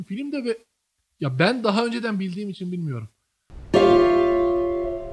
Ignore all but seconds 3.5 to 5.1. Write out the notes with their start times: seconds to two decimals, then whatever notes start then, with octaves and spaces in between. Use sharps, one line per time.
3.74 F4 G4 C#5 E5 F5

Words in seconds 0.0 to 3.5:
Filmde ve ya ben daha önceden bildiğim için bilmiyorum.